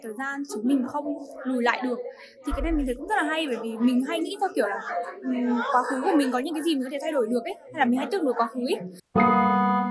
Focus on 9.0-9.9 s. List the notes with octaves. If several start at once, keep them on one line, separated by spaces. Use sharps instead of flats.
G3 A#3 B3 D#6 C7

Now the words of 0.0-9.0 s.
thời gian, chứ mình không lùi lại được. Thì cái này mình thấy cũng rất là hay, bởi vì mình hay nghĩ theo kiểu là ừ, quá khứ của mình có những cái gì mình có thể thay đổi được ấy, hay là mình hay tưởng đối quá khứ ấy.